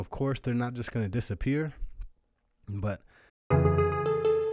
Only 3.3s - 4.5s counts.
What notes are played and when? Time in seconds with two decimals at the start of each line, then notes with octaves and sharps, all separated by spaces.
3.50 F2 C#3 E3 G#4
3.65 G#4
3.78 G#4
3.92 G#4
4.06 A4
4.25 A4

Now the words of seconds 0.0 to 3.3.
Of course, they're not just going to disappear, but